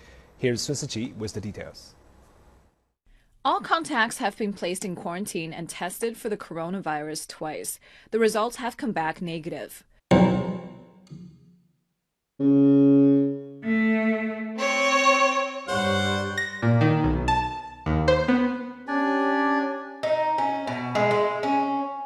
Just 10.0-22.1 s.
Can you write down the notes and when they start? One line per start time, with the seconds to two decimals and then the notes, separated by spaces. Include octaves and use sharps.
10.11 B1
12.40 C#3
13.64 A3
14.58 C4 C#5
15.68 G2 G3 C5 C#5 F#5 C#6
16.38 A#6
16.62 A#2
16.81 D#3
17.04 B1
17.28 A5
17.86 D#2
18.08 C5
18.28 B3
18.88 C#4 D4 G4 D5 G#5
20.03 D#4
20.38 C#4
20.67 B2
20.95 G#3
21.11 G#3
21.43 C#4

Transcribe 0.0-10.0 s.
Here's Sun Siqi with the details. All contacts have been placed in quarantine and tested for the coronavirus twice. The results have come back negative.